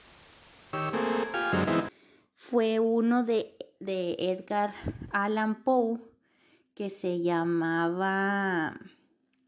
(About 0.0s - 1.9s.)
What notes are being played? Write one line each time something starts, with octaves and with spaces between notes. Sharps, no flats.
D#3 G4 C#5 E6
A3 A#3 C4 G#4
F4 G4 G#5 F6
F#2 D3 F#3 G#3 C4 D#4
E3 G#3 B3 C4 D#4 E4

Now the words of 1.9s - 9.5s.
fue uno de, de Edgar Allan Poe que se llamaba